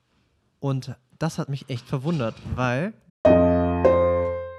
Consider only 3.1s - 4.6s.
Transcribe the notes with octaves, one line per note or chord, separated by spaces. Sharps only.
F2 F3 D#5
C5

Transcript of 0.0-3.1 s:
Und das hat mich echt verwundert, weil